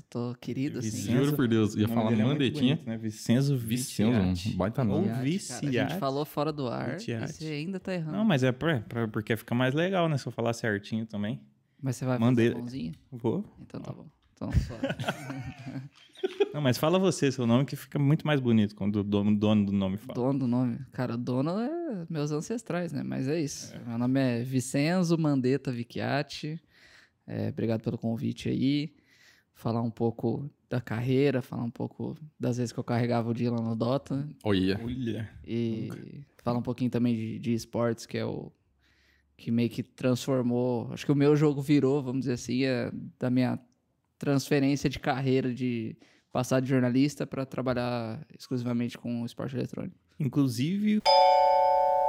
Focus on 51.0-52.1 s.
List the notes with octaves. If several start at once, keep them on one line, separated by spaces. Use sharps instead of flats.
C#5 D5 F#5 G5 A5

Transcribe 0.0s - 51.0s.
tô querido assim. Juro por Deus, ia falar é mandetinha. bonito, né? Vicenzo Vicenzo, um baita Ou nome. Cara, Viciati. A gente falou fora do ar Viciati. e você ainda tá errando. Não, mas é pra, pra- porque fica mais legal, né? Se eu falar certinho também. Mas você vai Mandei- fazer mãozinha? Vou. Então tá bom. Então, só. Não, mas fala você seu nome que fica muito mais bonito quando o dono, dono do nome fala. dono do nome. Cara, dono é meus ancestrais, né? Mas é isso. Meu nome é Vicenzo Mandetta Vicchiati. É, obrigado pelo convite aí. Falar um pouco da carreira, falar um pouco das vezes que eu carregava o Dylan no Dota. Olha, Olha. E falar um pouquinho também de, de esportes, que é o que meio que transformou. Acho que o meu jogo virou, vamos dizer assim, é da minha transferência de carreira de passar de jornalista para trabalhar exclusivamente com esporte eletrônico. Inclusive,